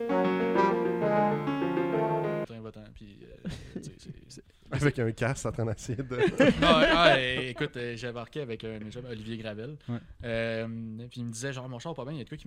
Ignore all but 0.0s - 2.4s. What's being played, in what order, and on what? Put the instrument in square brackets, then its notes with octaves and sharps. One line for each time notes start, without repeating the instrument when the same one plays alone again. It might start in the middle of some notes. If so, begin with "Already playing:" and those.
Already playing: [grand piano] A#3
[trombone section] F#3 [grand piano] C#4
[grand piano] F#3
A#3
[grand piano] F3 [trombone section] G3
[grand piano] A#3
F3
[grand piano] D3 [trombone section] G#3
[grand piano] D3
D3
C#4
F3
F3
[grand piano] D#3 [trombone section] A3
[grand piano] D#3
G#3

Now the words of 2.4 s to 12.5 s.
train va-t'en, puis, euh, c'est- c'est- Avec un casque en train d'essayer de. non, ouais, écoute, euh, j'ai embarqué avec un chums, Olivier Gravel. Ouais. Euh, puis il me disait, genre, mon char pas bien, il y a de quoi qui